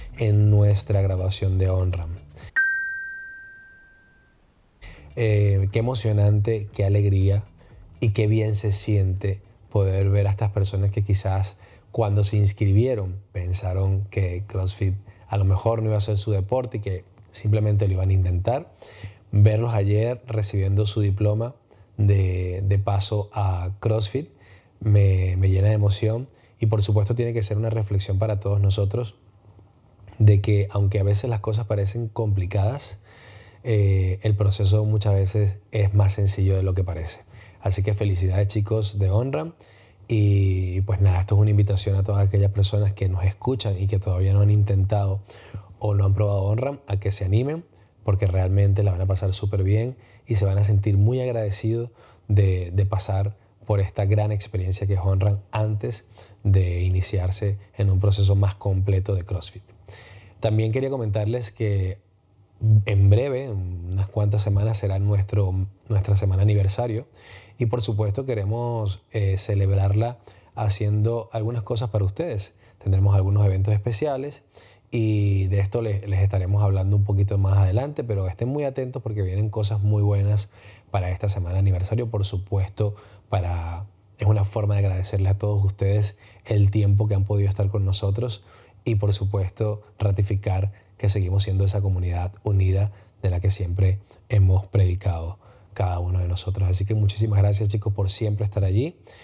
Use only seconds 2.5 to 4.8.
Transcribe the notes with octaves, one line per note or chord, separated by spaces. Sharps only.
G6 A#6